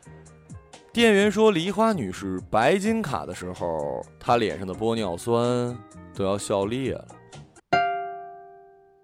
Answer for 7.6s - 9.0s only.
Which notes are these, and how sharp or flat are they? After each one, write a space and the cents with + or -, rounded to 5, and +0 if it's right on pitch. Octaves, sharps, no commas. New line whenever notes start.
G4 +0 F5 +0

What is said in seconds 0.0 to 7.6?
店员说：“梨花女士白金卡的时候，她脸上的玻尿酸都要笑裂了。